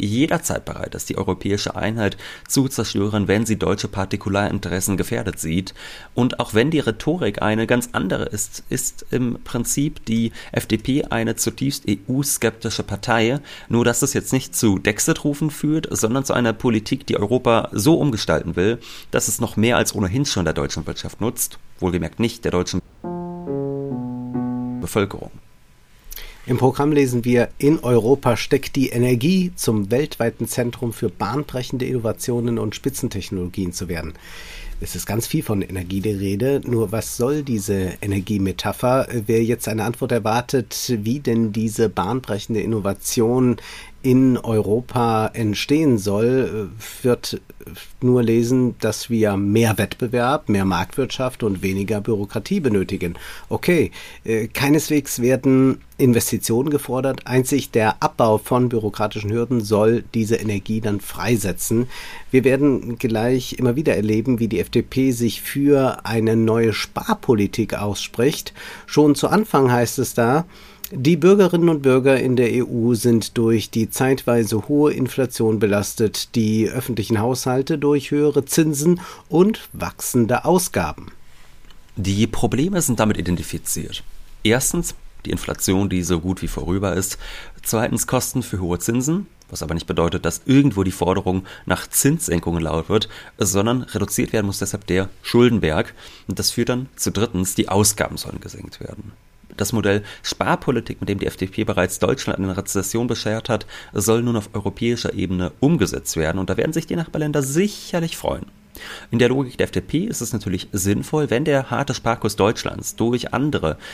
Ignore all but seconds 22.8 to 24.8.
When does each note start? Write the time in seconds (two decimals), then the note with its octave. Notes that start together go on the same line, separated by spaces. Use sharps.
23.04 F3
23.47 C#3
23.91 B2
24.34 B2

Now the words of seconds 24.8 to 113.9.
Bevölkerung. Im Programm lesen wir, in Europa steckt die Energie, zum weltweiten Zentrum für bahnbrechende Innovationen und Spitzentechnologien zu werden. Es ist ganz viel von Energie die Rede. Nur was soll diese Energiemetapher? Wer jetzt eine Antwort erwartet, wie denn diese bahnbrechende Innovation in Europa entstehen soll, wird nur lesen, dass wir mehr Wettbewerb, mehr Marktwirtschaft und weniger Bürokratie benötigen. Okay, äh, keineswegs werden Investitionen gefordert. Einzig der Abbau von bürokratischen Hürden soll diese Energie dann freisetzen. Wir werden gleich immer wieder erleben, wie die FDP sich für eine neue Sparpolitik ausspricht. Schon zu Anfang heißt es da, die Bürgerinnen und Bürger in der EU sind durch die zeitweise hohe Inflation belastet, die öffentlichen Haushalte durch höhere Zinsen und wachsende Ausgaben. Die Probleme sind damit identifiziert. Erstens die Inflation, die so gut wie vorüber ist. Zweitens Kosten für hohe Zinsen, was aber nicht bedeutet, dass irgendwo die Forderung nach Zinssenkungen laut wird, sondern reduziert werden muss deshalb der Schuldenberg. Und das führt dann zu drittens, die Ausgaben sollen gesenkt werden. Das Modell Sparpolitik, mit dem die FDP bereits Deutschland an eine Rezession beschert hat, soll nun auf europäischer Ebene umgesetzt werden und da werden sich die Nachbarländer sicherlich freuen. In der Logik der FDP ist es natürlich sinnvoll, wenn der harte Sparkurs Deutschlands durch andere